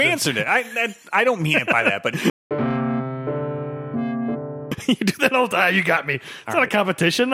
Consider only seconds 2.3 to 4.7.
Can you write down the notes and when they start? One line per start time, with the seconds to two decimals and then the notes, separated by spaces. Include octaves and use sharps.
2.51 D3
2.58 C3 A#3
3.27 D3
3.94 C3 A#3
4.28 D3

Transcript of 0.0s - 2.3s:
You answered it. I that, I don't mean it by that, but